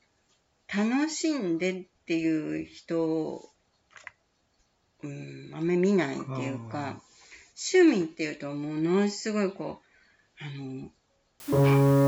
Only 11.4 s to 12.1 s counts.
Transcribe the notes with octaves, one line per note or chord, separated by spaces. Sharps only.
D4
C#3 C#4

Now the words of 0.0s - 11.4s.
楽しんでっていう人うん、あんまり見ないっていうか、趣味っていうとものすごいこう、あの、ひ